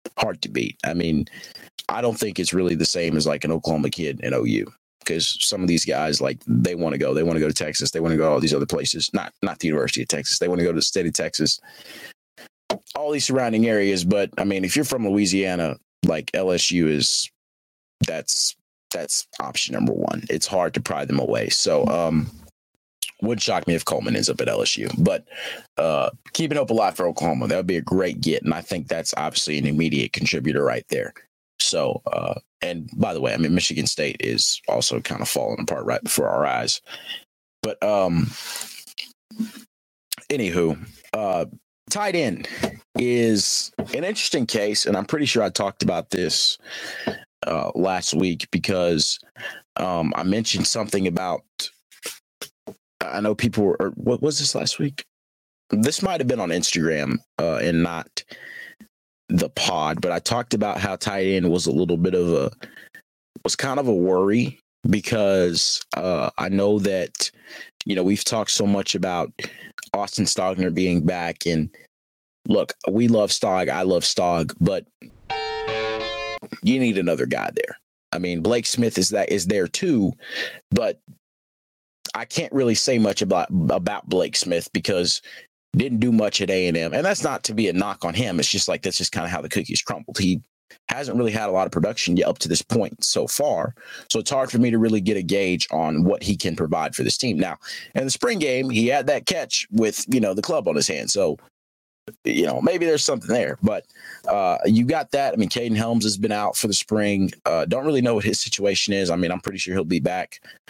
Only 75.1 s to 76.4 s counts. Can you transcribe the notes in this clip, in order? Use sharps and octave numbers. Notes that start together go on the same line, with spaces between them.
A4 A#4 G5
A2 C#5
F4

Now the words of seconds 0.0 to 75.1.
hard to beat. I mean, I don't think it's really the same as like an Oklahoma kid in OU because some of these guys like they want to go they want to go to texas they want to go all these other places not not the university of texas they want to go to the state of texas all these surrounding areas but i mean if you're from louisiana like lsu is that's that's option number one. It's hard to pry them away. So um would shock me if Coleman ends up at LSU, but uh, keeping hope alive for Oklahoma, that would be a great get, and I think that's obviously an immediate contributor right there. So, uh, and by the way, I mean Michigan State is also kind of falling apart right before our eyes. But um, anywho, uh, tight end is an interesting case, and I'm pretty sure I talked about this uh, last week because um, I mentioned something about. I know people were. what was this last week? This might have been on Instagram uh, and not the pod, but I talked about how tight end was a little bit of a was kind of a worry because uh, I know that you know we've talked so much about Austin Stogner being back, and look, we love Stog, I love Stog, but